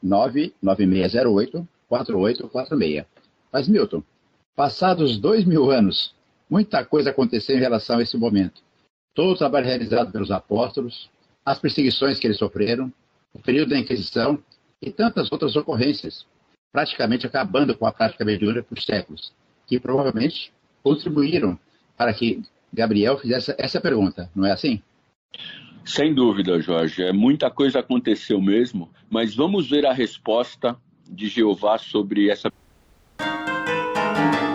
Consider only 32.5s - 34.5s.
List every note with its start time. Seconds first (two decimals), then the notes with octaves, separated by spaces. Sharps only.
33.19 D#4 C#5 F5
33.47 C5
33.66 A4 B4
33.95 G#3 A3 A4 A#4
34.15 F#3 A#3 C#4 D4
34.32 A#2 C#4 D4 G#4 E5 A5